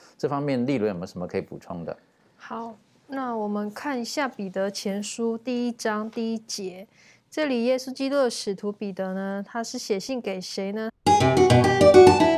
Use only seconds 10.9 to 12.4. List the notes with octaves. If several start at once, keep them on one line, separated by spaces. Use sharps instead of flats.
G#4
C3
F#4
B2
G4
D5
F#4
A5
E4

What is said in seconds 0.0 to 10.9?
这方面，利伦有没有什么可以补充的？好，那我们看一下彼得前书第一章第一节。这里，耶稣基督的使徒彼得呢，他是写信给谁呢？